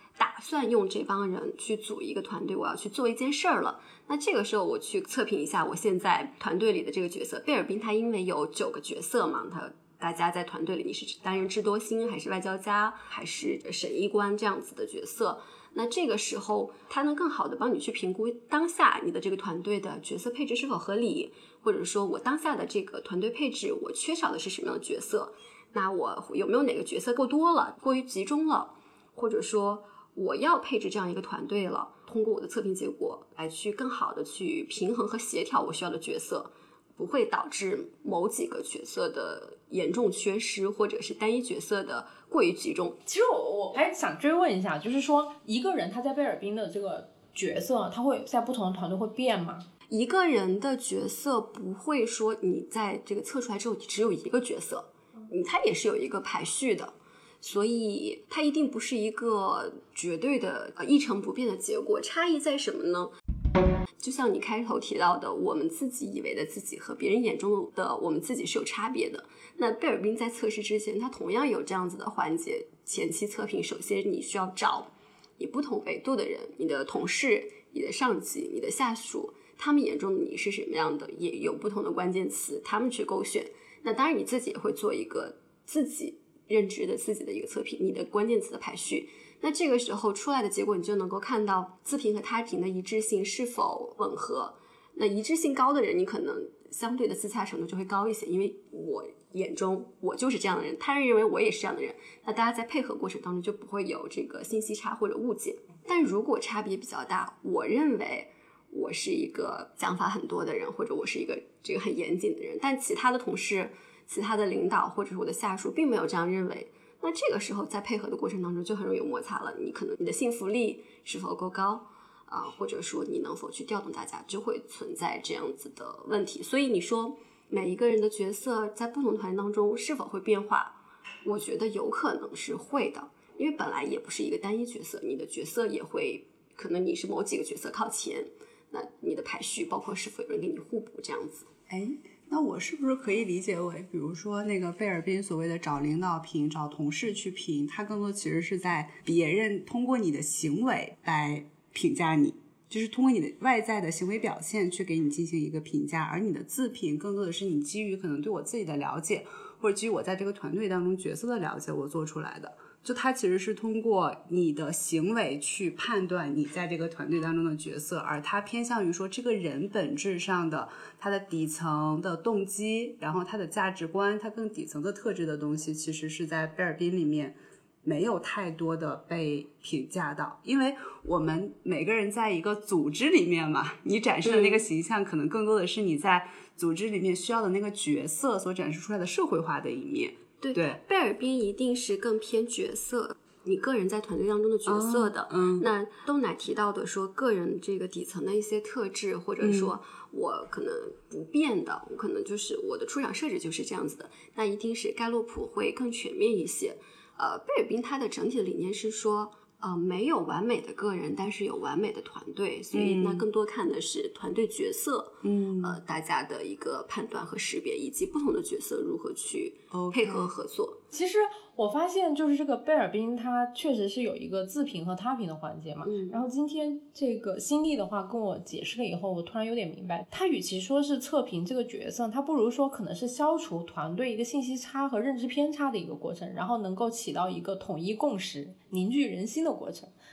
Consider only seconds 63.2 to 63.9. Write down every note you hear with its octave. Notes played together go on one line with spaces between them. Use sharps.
C3
D3
F#3
D#3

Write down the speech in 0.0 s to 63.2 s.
打算用这帮人去组一个团队，我要去做一件事儿了。那这个时候我去测评一下我现在团队里的这个角色。贝尔宾他因为有九个角色嘛，他大家在团队里你是担任智多星还是外交家还是审议官这样子的角色？那这个时候他能更好的帮你去评估当下你的这个团队的角色配置是否合理，或者说我当下的这个团队配置我缺少的是什么样的角色？那我有没有哪个角色够多了，过于集中了，或者说？我要配置这样一个团队了，通过我的测评结果来去更好的去平衡和协调我需要的角色，不会导致某几个角色的严重缺失，或者是单一角色的过于集中。其实我我还想追问一下，就是说一个人他在贝尔宾的这个角色，他会在不同的团队会变吗？一个人的角色不会说你在这个测出来之后只有一个角色，嗯，他也是有一个排序的。所以它一定不是一个绝对的呃一成不变的结果，差异在什么呢？